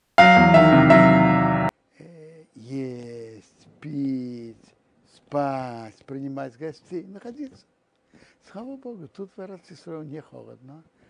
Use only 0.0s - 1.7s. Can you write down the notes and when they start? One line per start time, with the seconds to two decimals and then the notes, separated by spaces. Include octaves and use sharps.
0.18 F#3 F5
0.36 E2
0.54 D#3 E5
0.72 C3
0.90 F#3 E5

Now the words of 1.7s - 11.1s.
э, есть, пить, спать, принимать гостей, находиться. Слава Богу, тут в Эрцисрою не холодно,